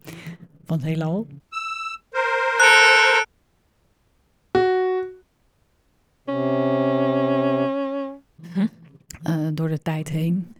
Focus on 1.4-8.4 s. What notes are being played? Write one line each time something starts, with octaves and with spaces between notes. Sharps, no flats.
E6
A#4 C5
A4 A#5 F#6 D7
F#4
C3 C#4